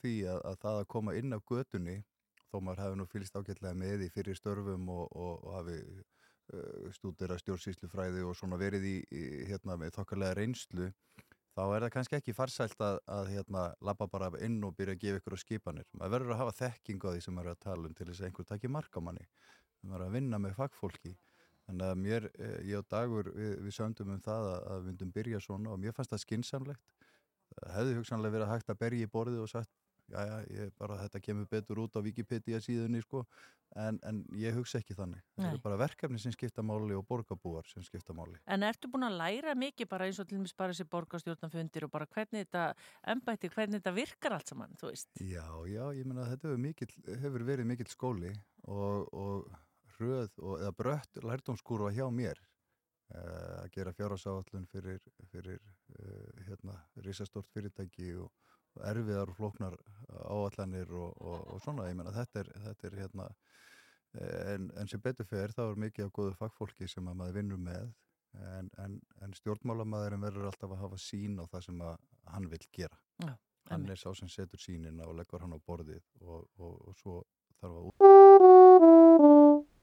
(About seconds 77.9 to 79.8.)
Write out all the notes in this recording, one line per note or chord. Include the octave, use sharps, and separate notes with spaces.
G4
F#4
E4
D4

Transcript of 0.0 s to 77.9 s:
því að, að það að koma inn af götunni þó maður hefði nú fylgst ágætlega með í fyrir störfum og, og, og hafi stúdera stjórnsýslufræði og svona verið í, í hérna með þokkarlega reynslu þá er það kannski ekki farsælt að, að hérna labba bara inn og byrja að gefa ykkur á skipanir. Maður verður að hafa þekking á því sem maður er að tala um til þess að einhver takki marka manni. Maður er að vinna með fagfólki. Þannig að mér, eh, ég og Dagur, við, við söndum um það að, að við myndum byrja svona og mér fannst það skinsamlegt. Það hefði hugsanlega verið hægt að berja í borðið og sagt, já, já, ég bara, þetta kemur betur út á Wikipedia síðunni, sko, en, en ég hugsa ekki þannig. Það Nei. eru bara verkefni sem skipta máli og borgarbúar sem skipta máli. En ertu búin að læra mikið bara eins og til dæmis bara þessi borgarstjórnafundir og bara hvernig þetta embætti, hvernig þetta virkar allt saman, þú veist? Já, já, ég meina að þetta hefur, mikill, hefur verið mikill skóli og, og hröð og, eða brött lærdomskúrfa hjá mér uh, að gera fjárhásáallun fyrir, fyrir uh, hérna, risastort fyrirtæki og, og erfiðar og flóknar áallanir og, og, og svona, ég meina þetta er, þetta er hérna eh, en, en sem betur fer þá er mikið af góðu fagfólki sem að maður vinnur með en, en, en stjórnmálamæðurinn verður alltaf að hafa sín á það sem að hann vil gera. Já, hann er sá sem setur sínina og leggur hann á borðið og, og, og svo þarf að